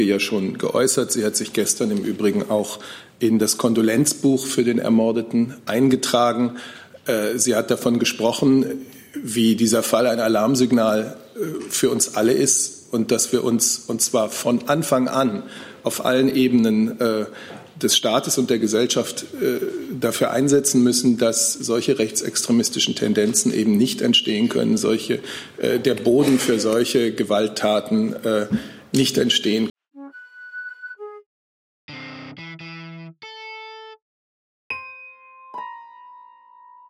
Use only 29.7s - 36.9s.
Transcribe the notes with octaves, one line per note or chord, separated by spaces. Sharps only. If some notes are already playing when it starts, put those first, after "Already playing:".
C#4
F#6
G#4
D3 C4
E3
E3
A4
C5 D#7
A#5 B5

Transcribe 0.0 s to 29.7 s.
ja schon geäußert. Sie hat sich gestern im Übrigen auch in das Kondolenzbuch für den Ermordeten eingetragen. Äh, sie hat davon gesprochen, wie dieser Fall ein Alarmsignal äh, für uns alle ist und dass wir uns, und zwar von Anfang an, auf allen Ebenen äh, des Staates und der Gesellschaft dafür einsetzen müssen, dass solche rechtsextremistischen Tendenzen eben nicht entstehen können, solche, der Boden für solche Gewalttaten nicht entstehen